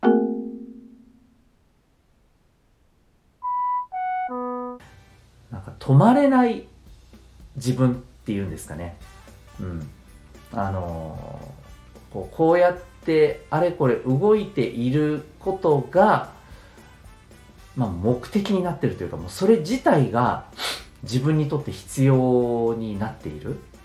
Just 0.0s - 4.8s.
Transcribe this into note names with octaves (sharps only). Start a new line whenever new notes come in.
A3 A#3 C4 F#4 G#4 A#4
B5
F#5
B3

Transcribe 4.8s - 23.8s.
なんか止まれない自分っていうんですかね。うん。あのーこうこうやってあれこれ動いていることが、まあ、目的になってるというかもうそれ自体が自分にとって必要になっている、